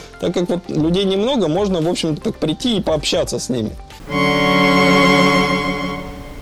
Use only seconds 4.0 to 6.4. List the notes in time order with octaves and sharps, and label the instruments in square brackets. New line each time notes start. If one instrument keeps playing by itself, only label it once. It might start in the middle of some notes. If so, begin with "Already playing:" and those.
[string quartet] D3 F#3 C#4 C6 C#6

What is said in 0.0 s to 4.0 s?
так как вот людей немного, можно, в общем-то, прийти и пообщаться с ними.